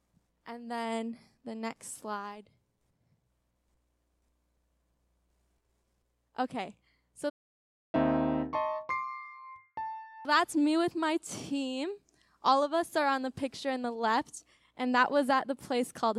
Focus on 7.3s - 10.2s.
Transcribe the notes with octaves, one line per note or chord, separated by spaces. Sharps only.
D#2 C4 D#4 E5
D#5 A5 C6 C#6
C6 D6 C7
A5